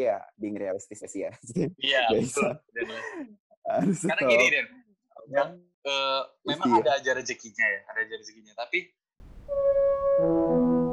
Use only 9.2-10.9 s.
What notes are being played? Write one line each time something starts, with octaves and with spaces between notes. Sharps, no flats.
C#5
E3
B3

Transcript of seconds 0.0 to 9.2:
ya being realistis sih ya. Iya, betul. Karena gini, Den. Ya, uh, memang iya. ada aja rezekinya ya, ada aja rezekinya. Tapi